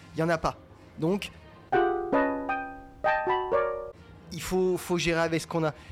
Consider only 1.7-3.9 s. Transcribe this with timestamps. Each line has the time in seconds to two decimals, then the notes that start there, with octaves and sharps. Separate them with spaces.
1.72 F4 G4 G#4 F#5 G5
2.13 C#4 B4 C#5 D#5 A5
2.49 G5 D#6
3.04 D#5 G5 A5
3.27 F#4 A5 B5
3.52 A#4 C#5 D5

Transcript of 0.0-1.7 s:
il y en a pas. Donc,